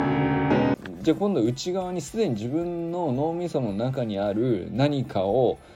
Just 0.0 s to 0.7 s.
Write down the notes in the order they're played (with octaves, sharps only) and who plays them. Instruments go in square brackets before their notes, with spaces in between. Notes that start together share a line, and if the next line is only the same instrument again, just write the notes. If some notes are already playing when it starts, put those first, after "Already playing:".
Already playing: [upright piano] E1 D2 C#3
B2 G#3 C#4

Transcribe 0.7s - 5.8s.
じゃあ今度内側にすでに自分の脳みその中にある何かを、